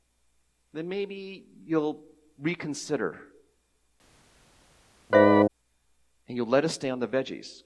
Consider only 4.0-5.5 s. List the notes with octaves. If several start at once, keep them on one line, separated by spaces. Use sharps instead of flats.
G#2 B4 C5 D5 E5 B5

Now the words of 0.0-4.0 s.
then maybe you'll reconsider